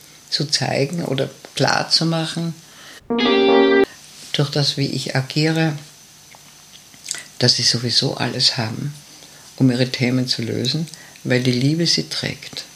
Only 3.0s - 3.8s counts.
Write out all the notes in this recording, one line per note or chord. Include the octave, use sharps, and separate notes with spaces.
A#3
B3 G#4
A#3 C#4 G4
A#3 C#4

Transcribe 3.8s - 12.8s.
durch das, wie ich agiere, dass sie sowieso alles haben, um ihre Themen zu lösen, weil die Liebe sie trägt